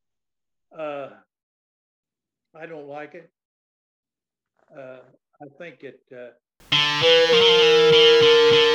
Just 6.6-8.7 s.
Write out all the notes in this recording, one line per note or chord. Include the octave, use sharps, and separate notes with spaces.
D3
E3 B4
B4
F3 A#4
F#3
F3
E3
E3
D3
D3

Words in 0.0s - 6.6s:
Uh, I don't like it. Uh, I think it uh,